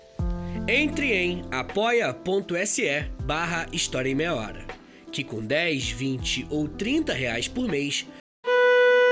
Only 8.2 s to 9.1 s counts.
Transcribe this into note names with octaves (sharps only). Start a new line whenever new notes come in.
B4